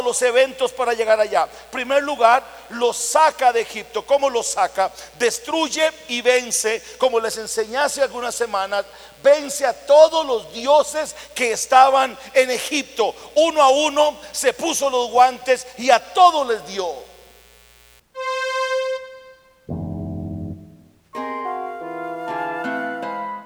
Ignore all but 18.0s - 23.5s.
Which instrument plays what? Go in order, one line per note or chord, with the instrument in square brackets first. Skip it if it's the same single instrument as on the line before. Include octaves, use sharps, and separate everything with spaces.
[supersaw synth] C5
[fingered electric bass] F#1 E2 G#2
[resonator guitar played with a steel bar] C4 G#4 A#4 [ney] D#5 [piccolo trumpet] C6
[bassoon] F#4 [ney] F5
[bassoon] E3 [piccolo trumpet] F4
[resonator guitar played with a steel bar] D3 F4 G#4 [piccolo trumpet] A5
[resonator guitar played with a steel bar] A3 C4 E5 [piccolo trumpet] F#6
[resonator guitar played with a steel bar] G#3 C5 [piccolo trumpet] B5